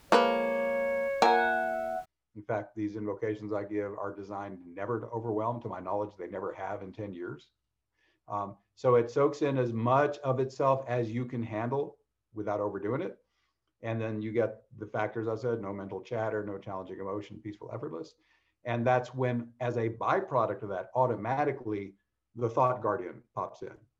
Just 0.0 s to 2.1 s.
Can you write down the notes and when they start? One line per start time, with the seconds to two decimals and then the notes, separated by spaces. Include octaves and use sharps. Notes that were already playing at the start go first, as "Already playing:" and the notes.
0.12 F3 G#3 A#3 B4 C#5
1.22 A#3 F4 A#4 E5 F#5 G#5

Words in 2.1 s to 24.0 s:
In fact, these invocations I give are designed never to overwhelm. To my knowledge, they never have in 10 years. Um, so it soaks in as much of itself as you can handle without overdoing it. And then you get the factors I said, no mental chatter, no challenging emotion, peaceful, effortless. And that's when, as a byproduct of that, automatically the thought guardian pops in.